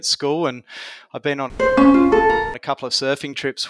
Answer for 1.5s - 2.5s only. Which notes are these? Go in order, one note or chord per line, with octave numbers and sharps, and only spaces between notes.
C5
C#4
F4
A4
A#4